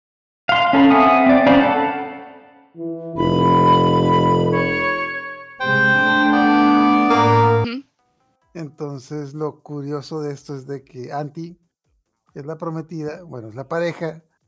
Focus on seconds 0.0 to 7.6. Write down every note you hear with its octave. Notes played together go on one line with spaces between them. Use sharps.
F5 C6
C#4 A4 F5 B5
C4 E5 F#5 G#5 D#6
C4 D5
C#4 C5 D5 F5 B5
A4 F#5 A5
E3
F1 B5
C#5
C3 G#3 C5 G5
A3 D4
B3 D5
A2 A#3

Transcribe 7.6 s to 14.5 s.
Entonces lo curioso de esto es de que Anti es la prometida, bueno, es la pareja